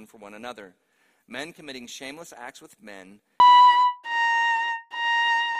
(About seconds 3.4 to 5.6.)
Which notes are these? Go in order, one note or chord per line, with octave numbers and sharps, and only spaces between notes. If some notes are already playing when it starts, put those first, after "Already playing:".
Already playing: B5
A#5
A#5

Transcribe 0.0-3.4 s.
for one another, men committing shameless acts with men